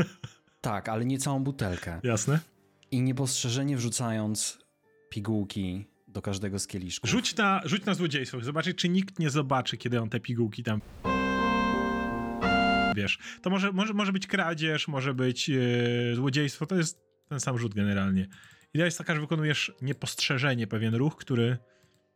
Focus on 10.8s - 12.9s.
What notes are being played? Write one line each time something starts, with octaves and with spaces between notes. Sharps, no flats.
C2 C5
A#3
G3
A#2
C2 F5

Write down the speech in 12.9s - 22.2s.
wiesz. To może, może, może być kradzież, może być e, złodziejstwo, to jest ten sam rzut generalnie. Idea jest taka, że wykonujesz niepostrzeżenie pewien ruch, który